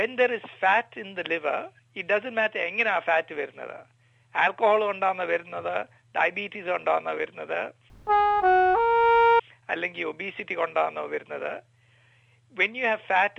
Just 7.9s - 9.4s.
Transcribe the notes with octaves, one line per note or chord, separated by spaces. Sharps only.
G#4
F#4
A#4